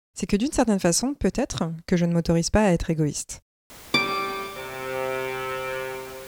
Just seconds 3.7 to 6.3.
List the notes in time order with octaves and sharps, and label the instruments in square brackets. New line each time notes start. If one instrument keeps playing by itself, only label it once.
[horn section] A2 G3 [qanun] D6
[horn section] C3